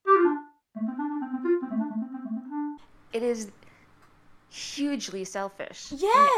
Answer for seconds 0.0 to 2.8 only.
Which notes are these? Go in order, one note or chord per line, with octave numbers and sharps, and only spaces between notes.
G4
F4
D4
A3
C4
D4
D4
C4
C4
F4
C4
A3
D4
A3
C4
C4
A3
C4
D4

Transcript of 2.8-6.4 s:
It is hugely selfish Yes.